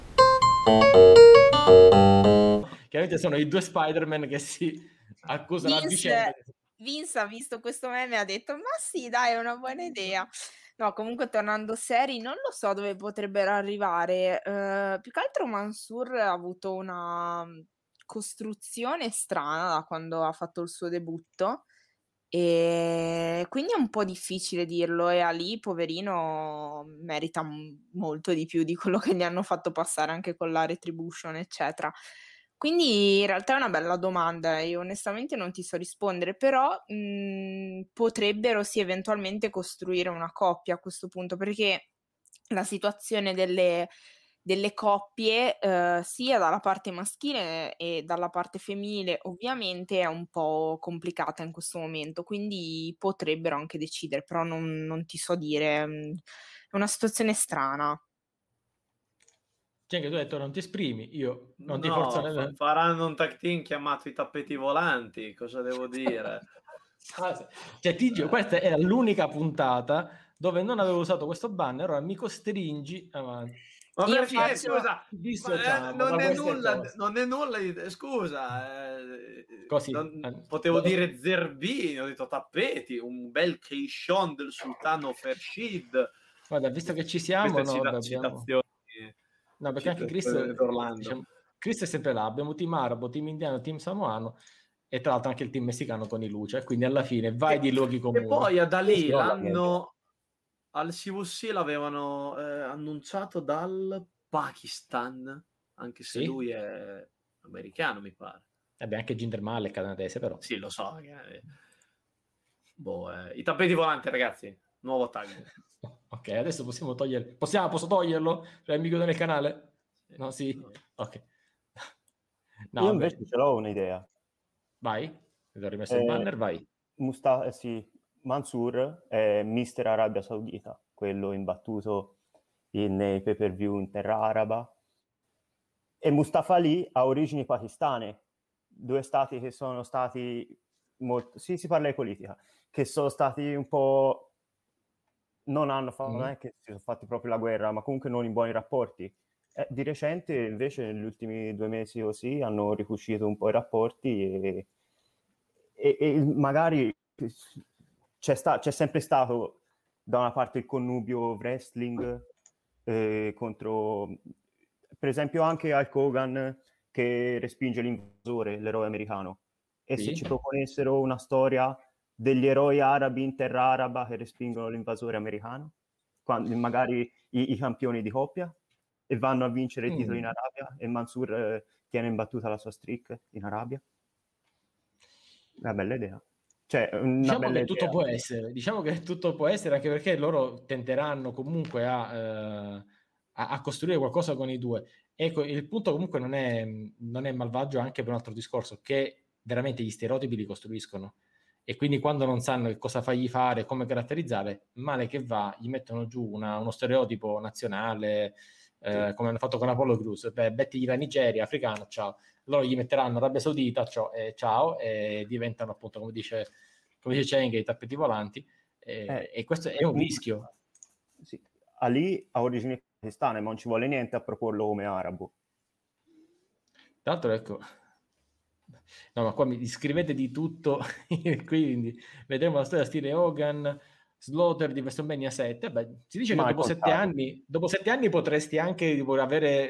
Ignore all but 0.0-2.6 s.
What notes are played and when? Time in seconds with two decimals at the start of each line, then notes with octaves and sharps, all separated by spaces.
0.18 C5
0.42 C6
0.67 A2
0.81 C#5
0.94 F#2
1.16 A#4
1.35 C#5
1.53 D4
1.67 F#2
1.92 G2
2.24 G#2